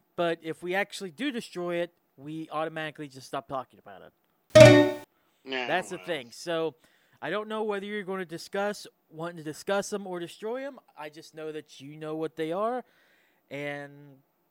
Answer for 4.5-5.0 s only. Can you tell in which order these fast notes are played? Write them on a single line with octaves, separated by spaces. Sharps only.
D#4 D4 F#4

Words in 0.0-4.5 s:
But if we actually do destroy it, we automatically just stop talking about it.